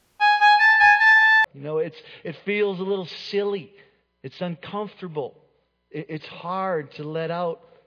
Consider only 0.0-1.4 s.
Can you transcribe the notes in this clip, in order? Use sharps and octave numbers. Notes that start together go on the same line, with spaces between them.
G#5
G#5
A5
G#5
A5